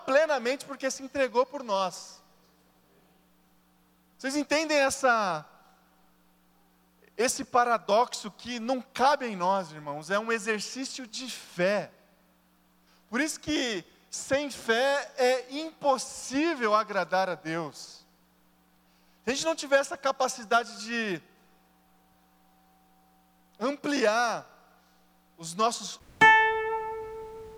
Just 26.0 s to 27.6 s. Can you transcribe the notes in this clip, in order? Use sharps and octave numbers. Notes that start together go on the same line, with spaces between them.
A4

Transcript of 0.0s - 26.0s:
plenamente porque se entregou por nós. Vocês entendem essa esse paradoxo que não cabe em nós, irmãos, é um exercício de fé. Por isso que sem fé é impossível agradar a Deus. Se a gente não tiver essa capacidade de ampliar os nossos